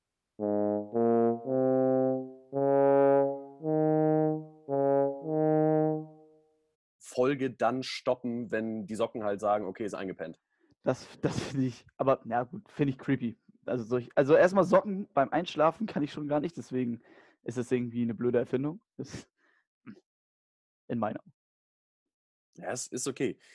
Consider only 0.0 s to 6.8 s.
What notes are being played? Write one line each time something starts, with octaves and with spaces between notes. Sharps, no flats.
G#2
A#2
C3
C#3
D#3
C#3
D#3